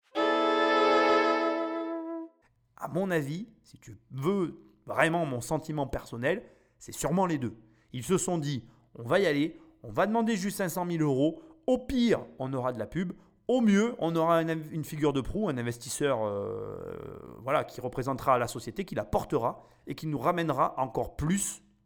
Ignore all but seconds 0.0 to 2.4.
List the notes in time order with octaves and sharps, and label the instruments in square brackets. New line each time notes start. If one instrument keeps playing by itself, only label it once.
[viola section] B3 G#4 C5 [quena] E4 [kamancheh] A4 [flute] D5